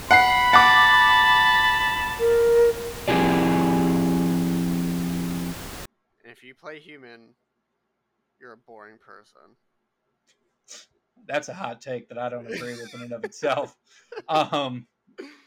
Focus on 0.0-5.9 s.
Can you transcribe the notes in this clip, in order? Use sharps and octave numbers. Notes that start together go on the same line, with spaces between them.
F#5 B5 C7
F#5 A5 D6
A#4
F3 C4 E4 G4 G#4 D5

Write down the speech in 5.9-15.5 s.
And if you play human, you're a boring person. That's a hot take that I don't agree with in and of itself. Um,